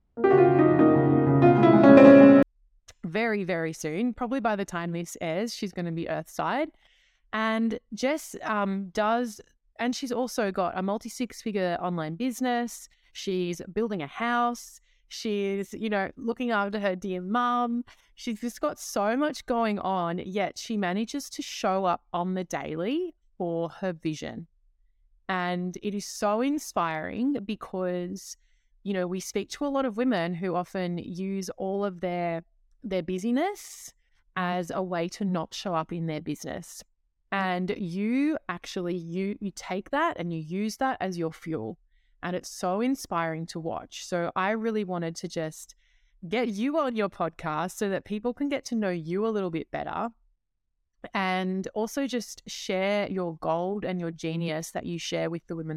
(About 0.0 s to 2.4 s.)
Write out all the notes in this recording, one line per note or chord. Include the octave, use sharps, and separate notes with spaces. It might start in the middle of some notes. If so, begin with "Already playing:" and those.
A#3
G4
C#3 F#4
F4
C#3
D#4
F3
A#3 D#4
C#3
A#3
C#3
B2 F4
G#3
E4
G#3
C#4
G#3
C4
G#3 C#4
G#3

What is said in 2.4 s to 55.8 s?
Very, very soon. Probably by the time this airs, she's going to be Earthside. And Jess um, does, and she's also got a multi six figure online business. She's building a house. She's, you know, looking after her dear mum. She's just got so much going on, yet she manages to show up on the daily for her vision. And it is so inspiring because, you know, we speak to a lot of women who often use all of their their busyness as a way to not show up in their business. And you actually you you take that and you use that as your fuel and it's so inspiring to watch. So I really wanted to just get you on your podcast so that people can get to know you a little bit better and also just share your gold and your genius that you share with the women